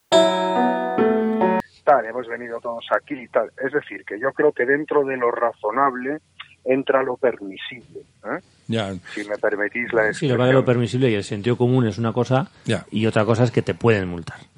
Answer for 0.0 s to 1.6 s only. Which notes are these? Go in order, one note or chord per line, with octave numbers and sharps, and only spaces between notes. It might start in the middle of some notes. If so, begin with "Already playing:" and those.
F#3 E4
B3
A3
F#3